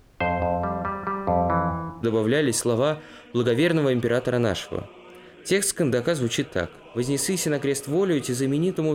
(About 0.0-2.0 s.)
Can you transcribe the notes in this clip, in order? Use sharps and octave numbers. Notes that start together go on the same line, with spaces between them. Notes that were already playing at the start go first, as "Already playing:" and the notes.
F2 C5
F2
G3
G3
G3
F2
E3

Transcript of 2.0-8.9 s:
добавлялись слова благоверного императора нашего. Текст Кандака звучит так. «Вознесыся на крест волю, и знаменитому